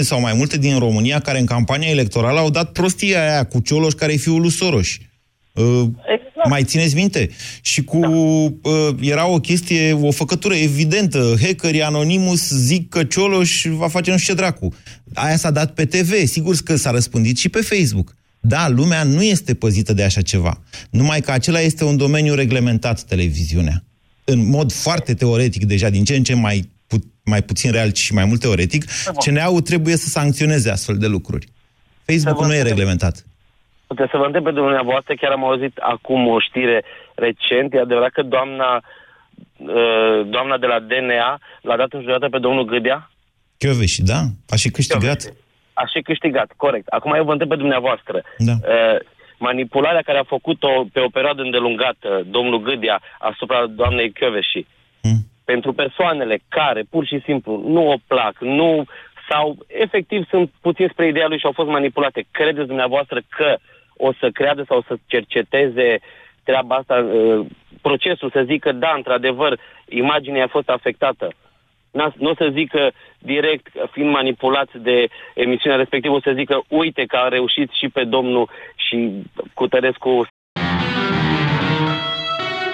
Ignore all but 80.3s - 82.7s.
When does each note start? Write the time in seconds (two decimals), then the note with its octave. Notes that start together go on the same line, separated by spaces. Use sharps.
80.57 F2
80.80 B3
80.96 G3
81.12 D#2
81.31 D3
81.48 F#2
81.61 D#3
81.87 E5
82.40 F#4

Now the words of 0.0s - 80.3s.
sau mai multe din România care în campania electorală au dat prostia aia cu Cioloș care e fiul lui Soros. Uh, exact. Mai țineți minte? Și cu... Da. Uh, era o chestie, o făcătură evidentă. Hackerii Anonymous zic că Cioloș va face nu știu ce dracu. Aia s-a dat pe TV. Sigur că s-a răspândit și pe Facebook. Da, lumea nu este păzită de așa ceva. Numai că acela este un domeniu reglementat, televiziunea. În mod foarte teoretic, deja, din ce în ce mai, pu- mai puțin real și mai mult teoretic, CNA-ul trebuie să sancționeze astfel de lucruri. Facebook nu e reglementat Puteți să vă întreb pe dumneavoastră, chiar am auzit acum o știre recent, e adevărat că doamna, uh, doamna de la DNA l-a dat în judecată pe domnul Gâdea? Chioveși, da? A și câștigat. A și câștigat, corect. Acum eu vă întreb pe dumneavoastră. Da. Uh, manipularea care a făcut-o pe o perioadă îndelungată domnul Gâdea asupra doamnei Chioveși, Hmm. pentru persoanele care pur și simplu nu o plac, nu sau efectiv sunt puțin spre ideea lui și au fost manipulate. Credeți dumneavoastră că o să creadă sau să cerceteze treaba asta, uh, procesul, să zică, da, într-adevăr, imaginea a fost afectată. N-a- Nu o să zică direct, fiind manipulați de emisiunea respectivă, o să zică, uite că a reușit și pe domnul și cu Tărescu